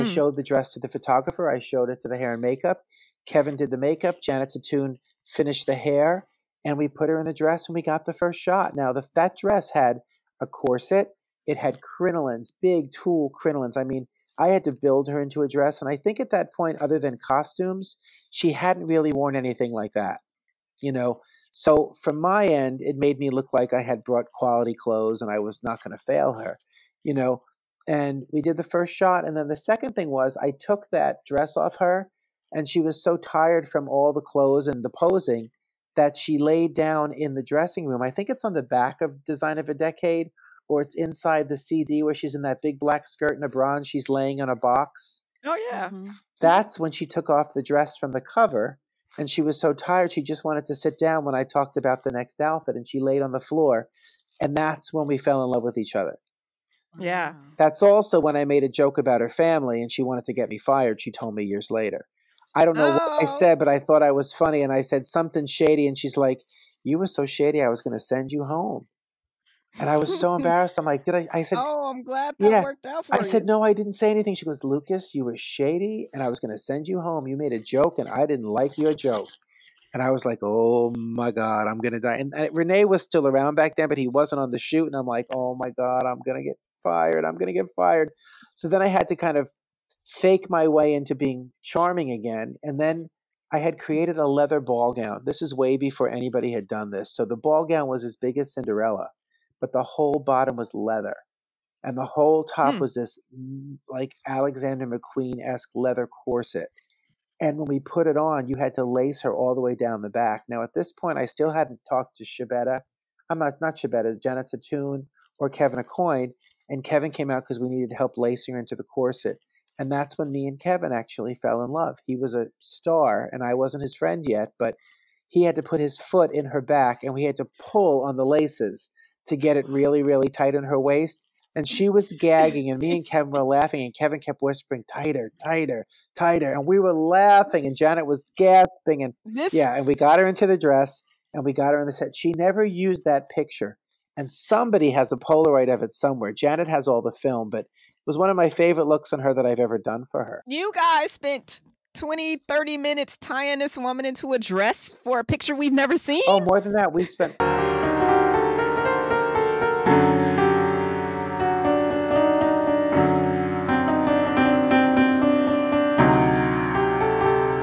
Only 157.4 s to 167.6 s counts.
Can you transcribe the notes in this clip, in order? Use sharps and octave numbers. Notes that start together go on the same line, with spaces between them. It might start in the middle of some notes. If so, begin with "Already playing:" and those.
Already playing: D#2 D3 F#3 A#4 C5
G4
D#4
F#4
G4
A4
A#4
A#4
C5
A#4
A4
A#4
F#2 D3 F#3 A4
G4
F#4
D4
D4
D4
D#4
D#4
D4
F#2 D3 F#3
C4
D#4
D4
D4
C4
D4
C4
C4
D4
D4
D4
D2 C3 F#3 D#4
G4
A4
G4
A4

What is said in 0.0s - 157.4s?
showed the dress to the photographer. I showed it to the hair and makeup. Kevyn did the makeup. Janet Zeitoun finished the hair, and we put her in the dress, and we got the first shot. Now, the, that dress had a corset. It had crinolines, big tulle crinolines. I mean, I had to build her into a dress, and I think at that point, other than costumes, she hadn't really worn anything like that. You know, so from my end, it made me look like I had brought quality clothes, and I was not going to fail her. You know, and we did the first shot, and then the second thing was I took that dress off her, and she was so tired from all the clothes and the posing that she laid down in the dressing room. I think it's on the back of Design of a Decade, or it's inside the CD where she's in that big black skirt and a bronze. She's laying on a box. Oh yeah. Mhm. That's when she took off the dress from the cover And she was so tired, she just wanted to sit down when I talked about the next outfit, and she laid on the floor. And that's when we fell in love with each other. Yeah. That's also when I made a joke about her family and she wanted to get me fired. She told me years later. I don't know what I Oh. said, but I thought I was funny and I said something shady. And she's like, You were so shady, I was going to send you home. And I was so embarrassed. I'm like, Did I? I said, oh, I'm glad that Yeah. worked out for I you. I said, No, I didn't say anything. She goes, Lukas, you were shady and I was going to send you home. You made a joke and I didn't like your joke. And I was like, oh my God, I'm going to die. And, and René was still around back then, but he wasn't on the shoot. And I'm like, oh my God, I'm going to get fired. I'm going to get fired. So then I had to kind of fake my way into being charming again. And then I had created a leather ball gown. This is way before anybody had done this. So the ball gown was as big as Cinderella, but the whole bottom was leather. And the whole top Hmm. was this like Alexander McQueen esque leather corset. And when we put it on, you had to lace her all the way down the back. Now, at this point, I still hadn't talked to Shabetta. I'm not, not Shabetta, Janet Zeitoun or Kevyn Aucoin. And Kevyn came out because we needed help lacing her into the corset. And that's when me and Kevyn actually fell in love. He was a star, and I wasn't his friend yet, but he had to put his foot in her back, and we had to pull on the laces to get it really, really tight in her waist. And she was gagging, and me and Kevyn were laughing, and Kevyn kept whispering, tighter, tighter, tighter. And we were laughing, and Janet was gasping. And this yeah, and we got her into the dress, and we got her in the set. She never used that picture. And somebody has a Polaroid of it somewhere. Janet has all the film, but it was one of my favorite looks on her that I've ever done for her. you guys spent 20, 30 minutes tying this woman into a dress for a picture we've never seen. Oh, more than that, we spent.